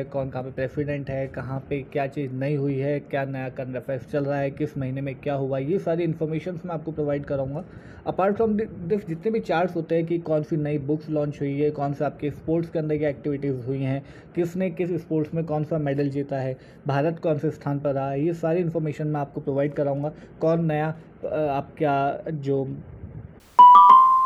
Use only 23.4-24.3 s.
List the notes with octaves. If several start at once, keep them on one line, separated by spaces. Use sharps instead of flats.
B5
D6
C6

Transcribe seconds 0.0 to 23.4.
कौन कहाँ पे प्रेसिडेंट है, कहाँ पे क्या चीज़ नई हुई है, क्या नया करंट अफेयर्स चल रहा है, किस महीने में क्या हुआ, ये सारी इन्फॉर्मेशन मैं आपको प्रोवाइड कराऊँगा। अपार्ट फ्रॉम दिस जितने भी चार्ट्स होते हैं कि कौन सी नई बुक्स लॉन्च हुई है, कौन सा आपके स्पोर्ट्स के अंदर की एक्टिविटीज़ हुई हैं, किसने किस स्पोर्ट्स में कौन सा मेडल जीता है, भारत कौन से स्थान पर रहा है ये सारी इन्फॉर्मेशन मैं आपको प्रोवाइड कराऊँगा। कौन नया आपका जो